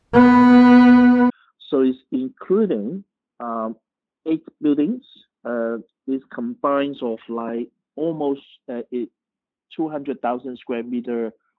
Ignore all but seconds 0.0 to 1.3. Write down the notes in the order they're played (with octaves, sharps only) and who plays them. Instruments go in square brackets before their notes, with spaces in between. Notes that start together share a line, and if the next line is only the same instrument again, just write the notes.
[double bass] B3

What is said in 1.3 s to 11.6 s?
So it's including um, eight buildings. Uh, this combines of like almost uh, 200,000 square meter